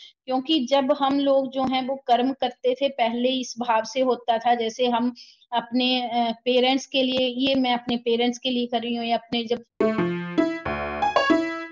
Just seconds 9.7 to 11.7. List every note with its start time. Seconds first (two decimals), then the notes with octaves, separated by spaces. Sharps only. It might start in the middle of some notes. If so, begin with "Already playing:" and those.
9.80 A3
9.98 F3
10.38 E4
10.65 D2
11.02 G#5
11.16 C#5
11.30 E4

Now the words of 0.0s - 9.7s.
क्योंकि जब हम लोग जो हैं, वो कर्म करते थे, पहले इस भाव से होता था, जैसे हम अपने पेरेंट्स के लिए, ये मैं अपने पेरेंट्स के लिए कर रही हूँ, या अपने जब